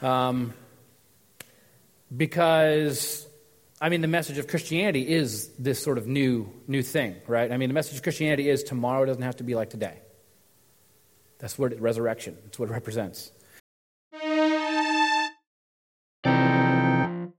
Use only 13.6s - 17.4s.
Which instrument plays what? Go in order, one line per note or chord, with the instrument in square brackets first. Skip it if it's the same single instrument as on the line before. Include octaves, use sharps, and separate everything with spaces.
[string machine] D#4
A5
[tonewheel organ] C3 E3 C4 [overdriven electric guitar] F3 D5 [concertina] D#4 A4 G5